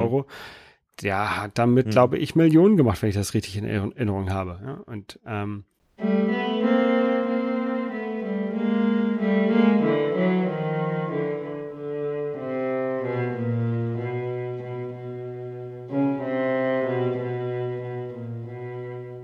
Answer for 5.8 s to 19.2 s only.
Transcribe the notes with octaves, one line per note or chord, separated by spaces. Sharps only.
G3 A3
A3 B3
A#3 C4
A#3 C4
A3 B3
G3 A3
G#3 A#3
G3 A3
G#3 A#3
D3 E3
E3 F#3
D#3 F3
D3 E3
D3
D3
C3
B2
A#2
B2
B2
B2
C#3
C3
B2
B2
B2
A#2
B2